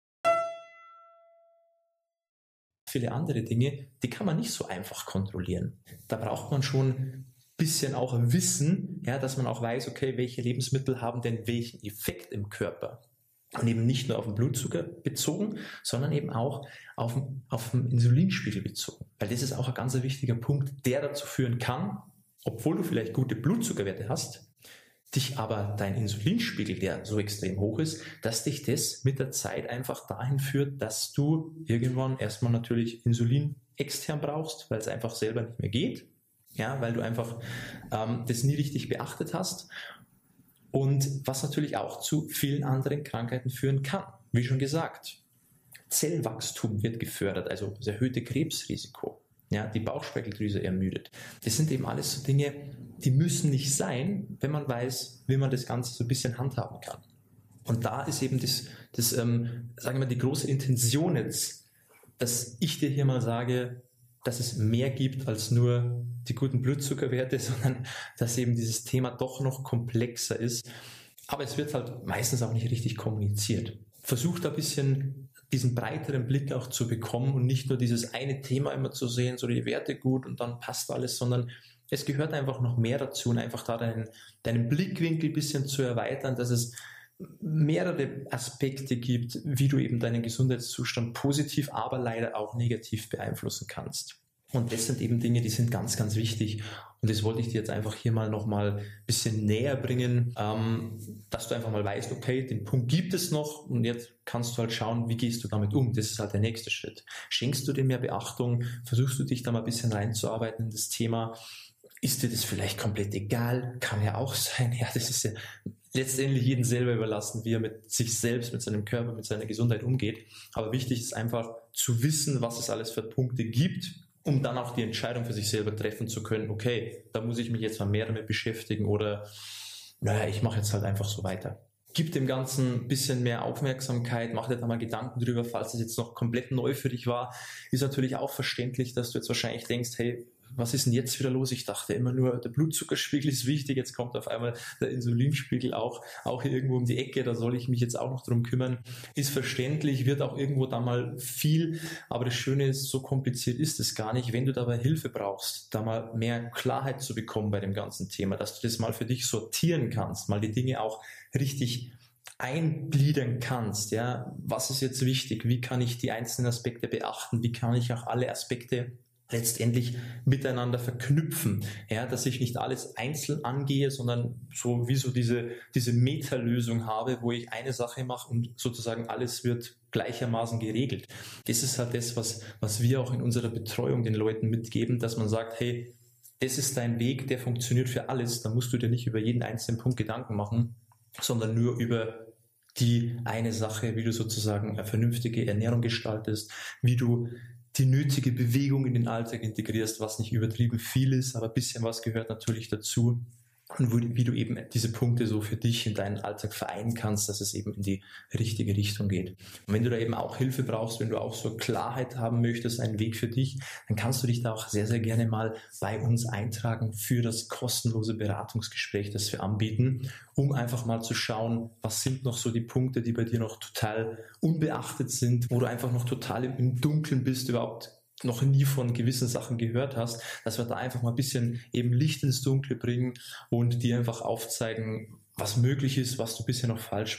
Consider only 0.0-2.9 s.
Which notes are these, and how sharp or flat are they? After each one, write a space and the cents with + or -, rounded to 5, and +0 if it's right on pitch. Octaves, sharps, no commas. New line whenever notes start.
E5 +30